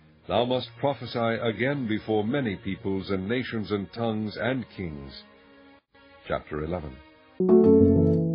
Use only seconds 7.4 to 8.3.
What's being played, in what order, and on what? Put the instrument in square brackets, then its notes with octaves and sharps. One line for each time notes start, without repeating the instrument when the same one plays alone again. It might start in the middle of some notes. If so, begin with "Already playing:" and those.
Already playing: [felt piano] F#3
A3 F#4
F#2 A4
F#1
E3